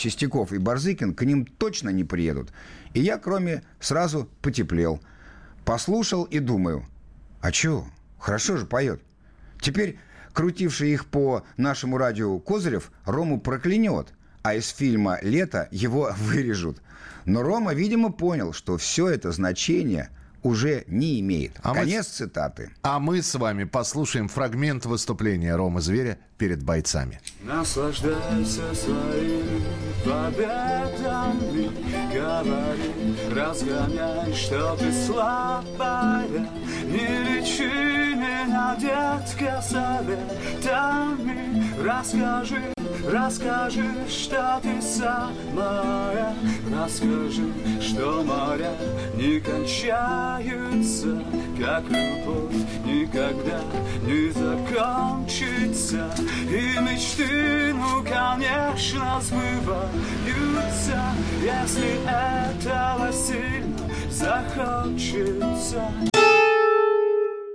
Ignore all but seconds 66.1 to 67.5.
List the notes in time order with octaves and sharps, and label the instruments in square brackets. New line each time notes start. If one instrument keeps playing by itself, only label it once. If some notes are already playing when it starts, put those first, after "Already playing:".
[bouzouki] G#4 A4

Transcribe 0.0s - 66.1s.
Чистяков и Барзыкин к ним точно не приедут. И я, кроме, сразу потеплел. Послушал и думаю, а чё, хорошо же поет. Теперь крутивший их по нашему радио Козырев Рому проклянет, а из фильма «Лето» его вырежут. Но Рома, видимо, понял, что все это значение уже не имеет. А мы Конец с- цитаты. А мы с вами послушаем фрагмент выступления Ромы Зверя перед бойцами. Наслаждайся своими победами Говори, разгоняй, что ты слабая Не лечи меня, детка, советами Расскажи, расскажи, что ты самая. Расскажи, что моря не кончаются Как любовь никогда не закончится. И мечты, ну, конечно, сбываются Если этого сильно захочется.